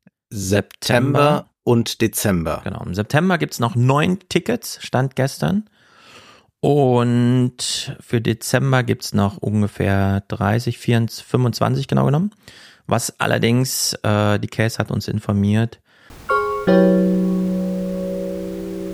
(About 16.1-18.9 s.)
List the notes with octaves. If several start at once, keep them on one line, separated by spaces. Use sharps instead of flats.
G#4 C5 C#6 F6
F#3 E4 G4 B4 C#5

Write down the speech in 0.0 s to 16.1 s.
September, September und Dezember. Genau, im September gibt's noch neun Tickets, stand gestern. Und für Dezember gibt's noch ungefähr 30, 24, 25 genau genommen. Was allerdings, äh, die Case hat uns informiert,